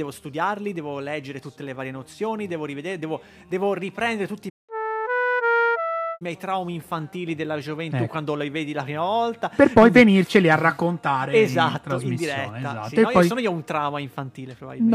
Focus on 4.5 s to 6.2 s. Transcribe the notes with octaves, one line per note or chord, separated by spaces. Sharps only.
A4
B4
A#4
E5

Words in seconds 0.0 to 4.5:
devo studiarli, devo leggere tutte le varie nozioni, devo rivedere, devo, devo riprendere tutti i